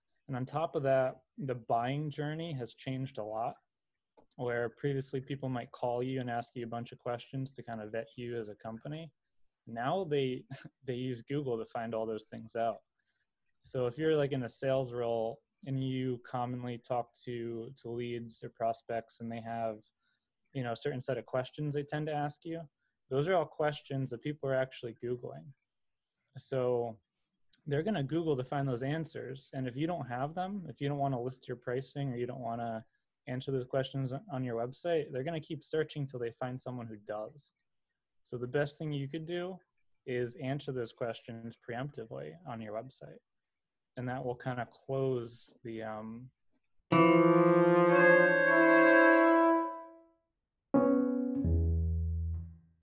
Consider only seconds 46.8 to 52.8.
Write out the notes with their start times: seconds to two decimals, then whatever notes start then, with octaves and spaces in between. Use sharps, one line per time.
46.92 E3 F3
47.90 D4 C5 C#5
48.49 E4
50.74 B3 C#4
51.44 E2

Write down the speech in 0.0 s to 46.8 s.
and on top of that, the buying journey has changed a lot. Where previously people might call you and ask you a bunch of questions to kind of vet you as a company. Now they they use Google to find all those things out. So if you're like in a sales role and you commonly talk to to leads or prospects and they have you know a certain set of questions they tend to ask you those are all questions that people are actually googling so they're going to google to find those answers. And if you don't have them if you don't want to list your pricing or you don't want to answer those questions on your website they're going to keep searching till they find someone who does. So the best thing you could do is answer those questions preemptively on your website. And that will kind of close the um,